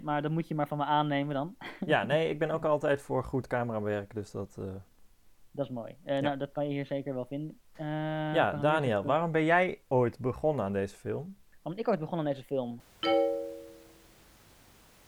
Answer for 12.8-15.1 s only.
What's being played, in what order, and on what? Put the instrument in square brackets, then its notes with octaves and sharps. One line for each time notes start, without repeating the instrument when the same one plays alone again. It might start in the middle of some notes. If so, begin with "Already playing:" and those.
[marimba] E4 A#4 C#5 G5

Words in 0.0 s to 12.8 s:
Maar dat moet je maar van me aannemen dan. Ja, nee, ik ben ook altijd voor goed camerawerk, dus dat... eh, Dat is mooi. Eh, Ja. Nou, dat kan je hier zeker wel vinden. Ja, Daniel, waarom ben jij ooit begonnen aan deze film? Want ik ooit begonnen aan deze film.